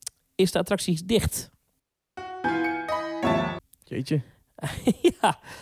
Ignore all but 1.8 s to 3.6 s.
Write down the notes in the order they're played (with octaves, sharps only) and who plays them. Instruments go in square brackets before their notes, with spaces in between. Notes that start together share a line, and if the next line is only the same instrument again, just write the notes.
[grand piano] F#4
[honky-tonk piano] E3 G#5 G6 [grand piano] B3 F4
[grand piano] C#7
D#5 B5
[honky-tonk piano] G#1 D#2 F3 [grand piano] C#5 E5 A5